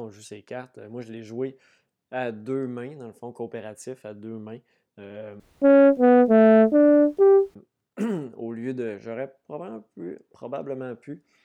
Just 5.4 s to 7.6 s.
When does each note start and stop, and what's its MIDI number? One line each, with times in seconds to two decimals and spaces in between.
5.63 5.89 61
5.99 6.22 59
6.30 6.63 57
6.73 7.05 62
7.19 7.40 67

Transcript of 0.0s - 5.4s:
On joue ces cartes. moi, je l'ai joué à deux mains, dans le fond coopératif, à deux mains.